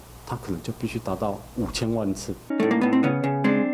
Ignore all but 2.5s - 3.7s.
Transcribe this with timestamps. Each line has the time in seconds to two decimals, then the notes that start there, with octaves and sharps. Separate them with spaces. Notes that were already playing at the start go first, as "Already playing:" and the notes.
Already playing: C#4 D#4
2.60 A2 A3
2.71 A#3
2.81 A2 B3
2.93 C4
3.03 C#3 B3 C#4
3.24 C#3
3.44 G#3 C4 D4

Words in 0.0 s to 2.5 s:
它可能就必须达到五千万次。